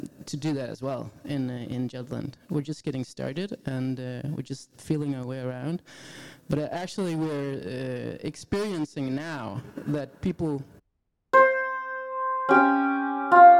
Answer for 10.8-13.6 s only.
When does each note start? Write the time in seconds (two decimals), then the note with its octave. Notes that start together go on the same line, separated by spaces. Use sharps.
11.33 C5
12.49 C#4 G4
13.32 F4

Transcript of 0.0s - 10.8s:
to do that as well in in Jutland. We're just getting started and we're just feeling our way around. But actually, we're experiencing now that people